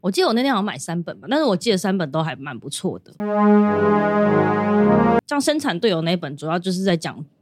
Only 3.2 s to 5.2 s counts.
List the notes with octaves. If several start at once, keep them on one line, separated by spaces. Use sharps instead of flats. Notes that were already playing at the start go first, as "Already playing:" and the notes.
Already playing: G#3
G2 E3 G#3
G#2 D#3 F#3
D#2 C#3 F3 A#3